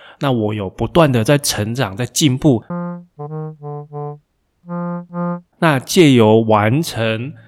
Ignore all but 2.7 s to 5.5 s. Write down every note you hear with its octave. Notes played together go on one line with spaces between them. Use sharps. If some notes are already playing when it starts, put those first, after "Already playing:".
Already playing: F3
D3
D#3
D3
D3
F3
F3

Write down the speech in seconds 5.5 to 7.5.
那借由完成